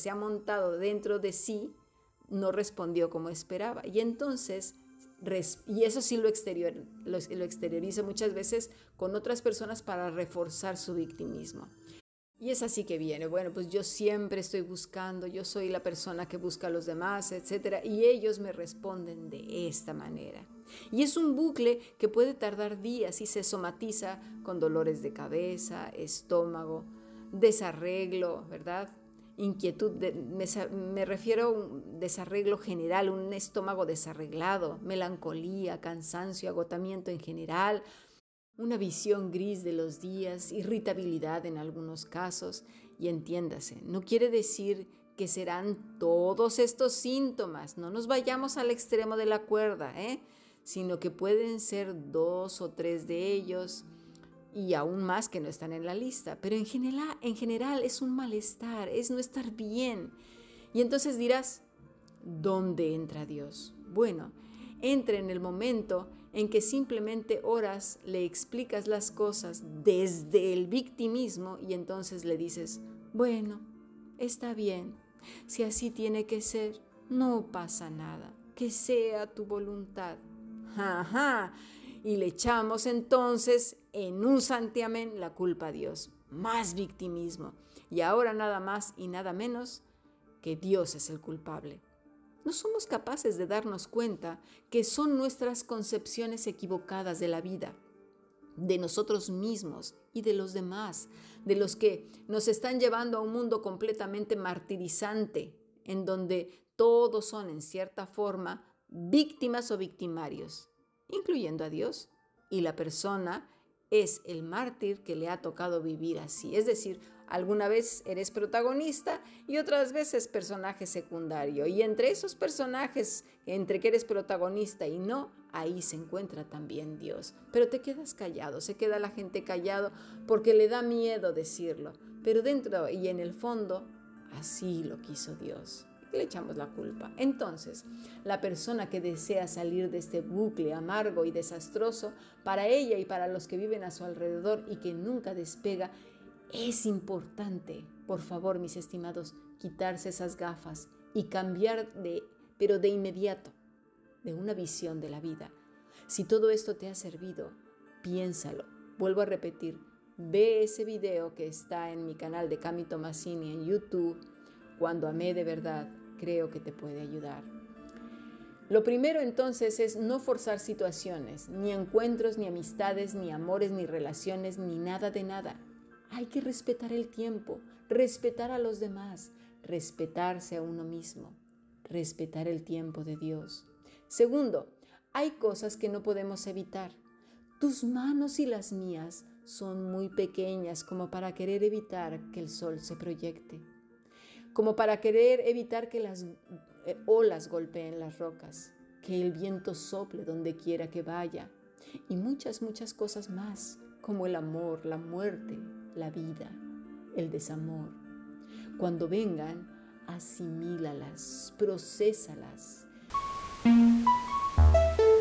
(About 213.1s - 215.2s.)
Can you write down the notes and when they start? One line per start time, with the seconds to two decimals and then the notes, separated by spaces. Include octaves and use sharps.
213.14 C#6
213.65 A#3
214.07 B5
214.28 C#6
214.58 D#2
214.74 E5
214.99 A4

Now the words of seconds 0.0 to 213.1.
se ha montado dentro de sí no respondió como esperaba. Y entonces y eso sí lo, exterior, lo, exterioriza muchas veces con otras personas para reforzar su victimismo. Y es así que viene, bueno, pues yo siempre estoy buscando, yo soy la persona que busca a los demás, etc. Y ellos me responden de esta manera. Y es un bucle que puede tardar días y se somatiza con dolores de cabeza, estómago, desarreglo, ¿verdad? Inquietud, me, refiero a un desarreglo general, un estómago desarreglado, melancolía, cansancio, agotamiento en general, una visión gris de los días, irritabilidad en algunos casos, y entiéndase, no quiere decir que serán todos estos síntomas, no nos vayamos al extremo de la cuerda, ¿eh? sino que pueden ser dos o tres de ellos, y aún más que no están en la lista. Pero en general, en general es un malestar, es no estar bien. Y entonces dirás, ¿dónde entra Dios? Bueno, entra en el momento en que simplemente oras, le explicas las cosas desde el victimismo y entonces le dices, bueno, está bien, si así tiene que ser, no pasa nada, que sea tu voluntad. Ajá, y le echamos entonces en un santiamén la culpa a Dios. Más victimismo. Y ahora nada más y nada menos que Dios es el culpable. No somos capaces de darnos cuenta que son nuestras concepciones equivocadas de la vida, de nosotros mismos y de los demás, de los que nos están llevando a un mundo completamente martirizante, en donde todos son en cierta forma víctimas o victimarios incluyendo a Dios, y la persona es el mártir que le ha tocado vivir así. Es decir, alguna vez eres protagonista y otras veces personaje secundario. Y entre esos personajes, entre que eres protagonista y no, ahí se encuentra también Dios. Pero te quedas callado, se queda la gente callado porque le da miedo decirlo. Pero dentro y en el fondo, así lo quiso Dios le echamos la culpa. Entonces, la persona que desea salir de este bucle amargo y desastroso, para ella y para los que viven a su alrededor y que nunca despega, es importante, por favor, mis estimados, quitarse esas gafas y cambiar de, pero de inmediato, de una visión de la vida. Si todo esto te ha servido, piénsalo Vuelvo a repetir, ve ese video que está en mi canal de Cami Tomasini en YouTube. Cuando amé de verdad, creo que te puede ayudar. Lo primero entonces es no forzar situaciones, ni encuentros, ni amistades, ni amores, ni relaciones, ni nada de nada. Hay que respetar el tiempo, respetar a los demás, respetarse a uno mismo, respetar el tiempo de Dios. Segundo, hay cosas que no podemos evitar. Tus manos y las mías son muy pequeñas como para querer evitar que el sol se proyecte, como para querer evitar que las eh, olas golpeen las rocas, que el viento sople donde quiera que vaya, y muchas, muchas cosas más, como el amor, la muerte, la vida, el desamor. Cuando vengan, asimílalas, procesalas,